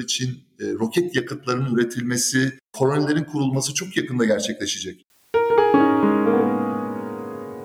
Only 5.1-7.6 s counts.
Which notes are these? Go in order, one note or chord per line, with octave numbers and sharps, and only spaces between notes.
A#4
A#4
G#4
C#4
D#4
G#3
A#3
B3
A#3